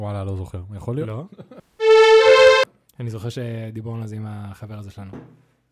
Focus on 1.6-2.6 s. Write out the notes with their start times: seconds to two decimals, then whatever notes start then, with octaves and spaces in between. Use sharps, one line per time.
1.78 A4
2.17 C5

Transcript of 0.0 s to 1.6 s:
וואלה, לא זוכר. יכול להיות? לא?